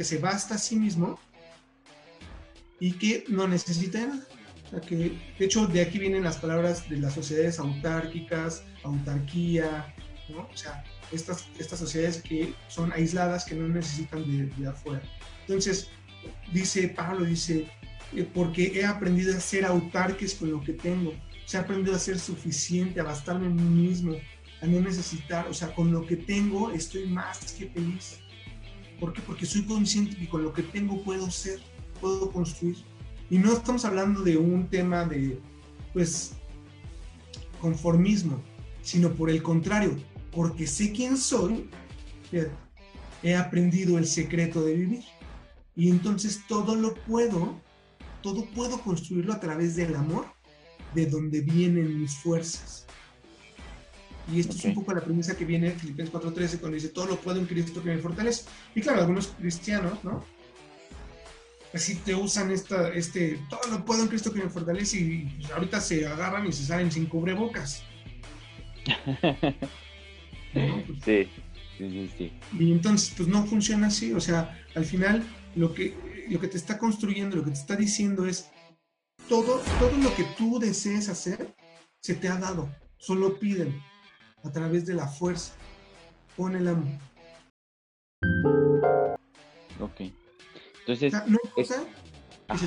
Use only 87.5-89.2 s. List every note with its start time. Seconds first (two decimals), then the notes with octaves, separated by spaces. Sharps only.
88.22 E2 G2 F3 G6
88.44 D3 C4 G#4 A4
88.83 G#4 A#4 C5 D5 F5 F#5